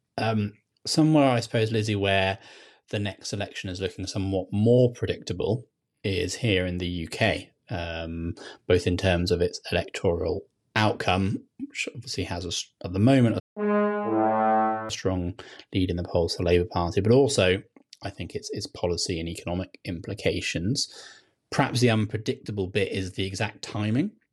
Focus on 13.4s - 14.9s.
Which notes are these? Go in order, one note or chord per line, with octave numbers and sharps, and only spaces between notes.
G#3
A2